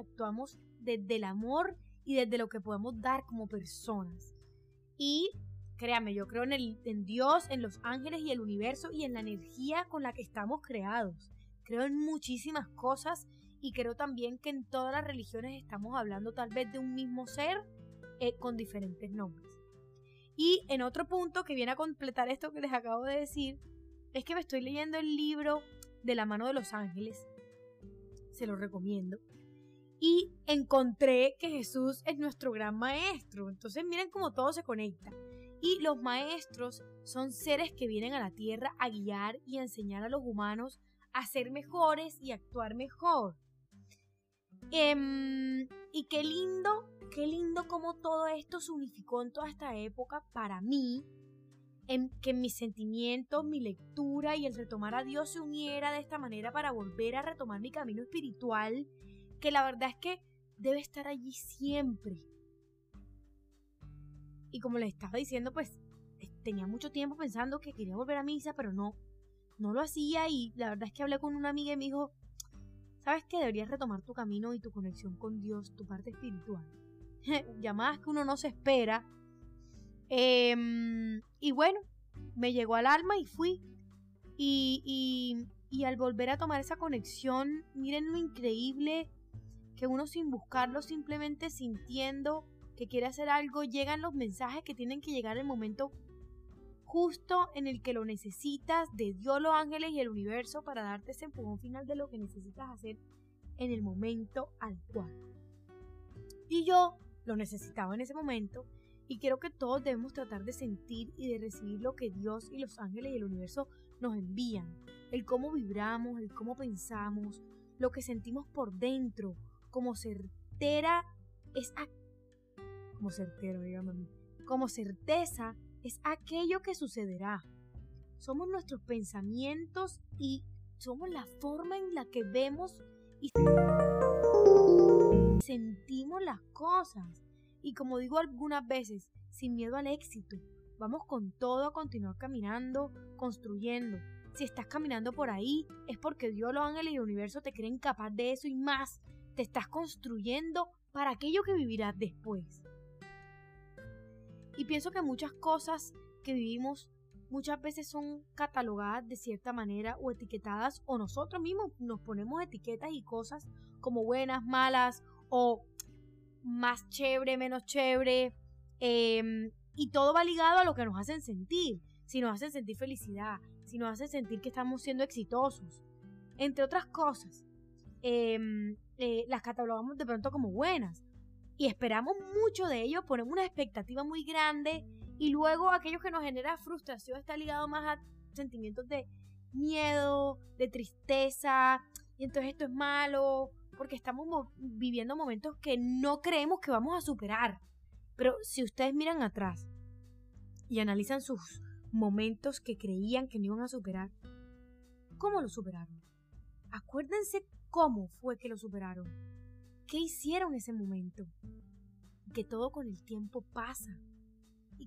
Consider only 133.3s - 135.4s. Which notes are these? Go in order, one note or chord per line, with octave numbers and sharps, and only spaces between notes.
D2 D3 F3 A#4
D5
F5
D#5
D5
C5
A#4
G#4
G4
G4
F4
G4
A#4
A#4
C2 A#2 F3 G#3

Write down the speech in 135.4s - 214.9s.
sentimos las cosas. Y como digo algunas veces, sin miedo al éxito, vamos con todo a continuar caminando, construyendo. Si estás caminando por ahí, es porque Dios, los ángeles y el universo te creen capaz de eso y más. Te estás construyendo para aquello que vivirás después. Y pienso que muchas cosas que vivimos muchas veces son catalogadas de cierta manera o etiquetadas o nosotros mismos nos ponemos etiquetas y cosas como buenas, malas o más chévere, menos chévere em, y todo va ligado a lo que nos hacen sentir, si nos hacen sentir felicidad, si nos hacen sentir que estamos siendo exitosos, entre otras cosas. Em, eh, las catalogamos de pronto como buenas. Y esperamos mucho de ello, ponemos una expectativa muy grande y luego aquello que nos genera frustración está ligado más a sentimientos de miedo, de tristeza, y entonces esto es malo, porque estamos viviendo momentos que no creemos que vamos a superar. Pero si ustedes miran atrás y analizan sus momentos que creían que no iban a superar, ¿cómo lo superaron? Acuérdense cómo fue que lo superaron. ¿Qué hicieron ese momento? Que todo con el tiempo pasa y